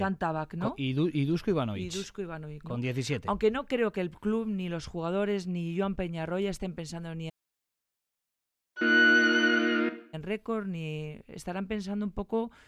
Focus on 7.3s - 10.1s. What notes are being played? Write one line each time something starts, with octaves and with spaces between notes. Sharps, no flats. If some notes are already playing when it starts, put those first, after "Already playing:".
A#3 D#4 F4 F#6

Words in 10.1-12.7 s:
en récord, ni estarán pensando un poco